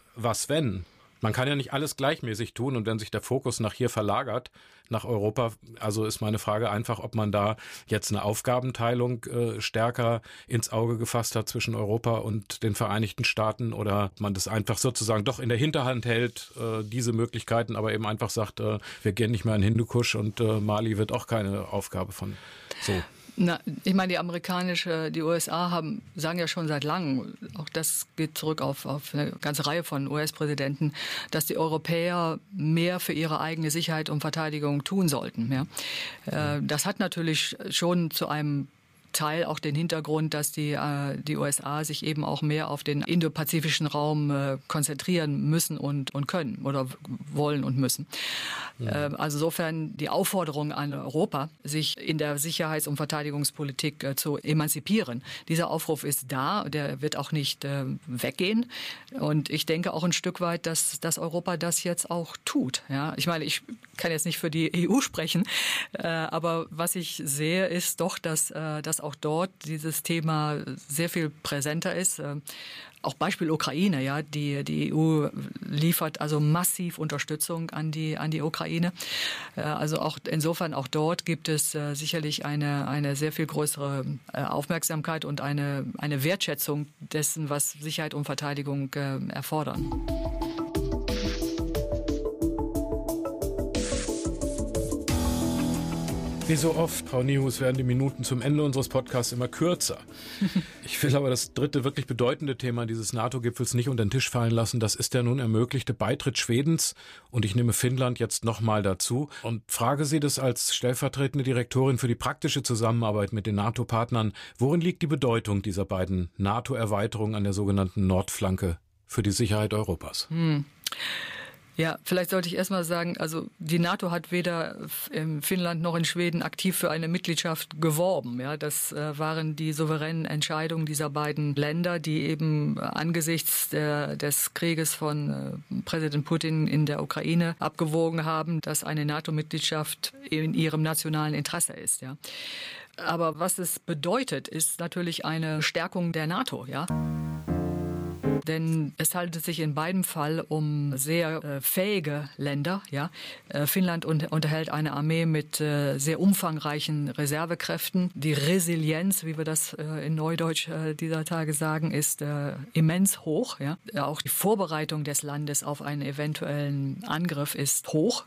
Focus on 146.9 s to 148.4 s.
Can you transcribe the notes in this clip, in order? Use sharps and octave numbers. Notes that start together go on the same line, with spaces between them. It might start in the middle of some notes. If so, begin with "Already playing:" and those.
Already playing: D#2 D#3 A#3 D#4
F2 D3 F3
D3 G#3 C4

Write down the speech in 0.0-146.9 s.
was wenn? Man kann ja nicht alles gleichmäßig tun und wenn sich der Fokus nach hier verlagert, nach Europa, also ist meine Frage einfach, ob man da jetzt eine Aufgabenteilung äh, stärker ins Auge gefasst hat zwischen Europa und den Vereinigten Staaten oder man das einfach sozusagen doch in der Hinterhand hält, äh, diese Möglichkeiten, aber eben einfach sagt, äh, wir gehen nicht mehr in Hindukusch und äh, Mali wird auch keine Aufgabe von so. Na, ich meine, die amerikanische, die USA haben, sagen ja schon seit langem, auch das geht zurück auf, auf eine ganze Reihe von US-Präsidenten, dass die Europäer mehr für ihre eigene Sicherheit und Verteidigung tun sollten. Ja. Äh, das hat natürlich schon zu einem Teil auch den Hintergrund, dass die, äh, die USA sich eben auch mehr auf den indopazifischen Raum äh, konzentrieren müssen und, und können oder wollen und müssen. Ja. Äh, also insofern die Aufforderung an Europa, sich in der Sicherheits- und Verteidigungspolitik äh, zu emanzipieren. Dieser Aufruf ist da, der wird auch nicht äh, weggehen. Und ich denke auch ein Stück weit, dass, dass Europa das jetzt auch tut. Ja, ich meine, ich kann jetzt nicht für die EU sprechen, äh, aber was ich sehe, ist doch, dass, äh, dass auch dort dieses Thema sehr viel präsenter ist. Äh, auch Beispiel Ukraine, ja, die, die EU liefert also massiv Unterstützung an die, an die Ukraine. Äh, also auch insofern auch dort gibt es äh, sicherlich eine, eine sehr viel größere Aufmerksamkeit und eine, eine Wertschätzung dessen, was Sicherheit und Verteidigung erfordern. Wie so oft, Frau Nihus, werden die Minuten zum Ende unseres Podcasts immer kürzer. Ich will aber das dritte wirklich bedeutende Thema dieses NATO-Gipfels nicht unter den Tisch fallen lassen. Das ist der nun ermöglichte Beitritt Schwedens. Und ich nehme Finnland jetzt nochmal dazu und frage Sie das als stellvertretende Direktorin für die praktische Zusammenarbeit mit den NATO-Partnern. Worin liegt die Bedeutung dieser beiden NATO-Erweiterungen an der sogenannten Nordflanke für die Sicherheit Europas? Hm. Ja, vielleicht sollte ich erstmal sagen, also die NATO hat weder in Finnland noch in Schweden aktiv für eine Mitgliedschaft geworben. Ja, das äh, waren die souveränen Entscheidungen dieser beiden Länder, die eben angesichts der, des Krieges von äh, Präsident Putin in der Ukraine abgewogen haben, dass eine NATO-Mitgliedschaft in ihrem nationalen Interesse ist. Ja. Aber was es bedeutet, ist natürlich eine Stärkung der NATO, ja.